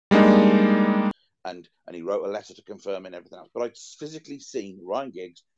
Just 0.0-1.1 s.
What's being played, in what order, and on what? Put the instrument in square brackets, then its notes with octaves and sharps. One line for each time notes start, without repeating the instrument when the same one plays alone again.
[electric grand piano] G3 G#3 A#3 D4 D#4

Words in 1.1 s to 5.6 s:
and and he wrote a letter to confirm and everything else. But I'd physically seen Ryan Giggs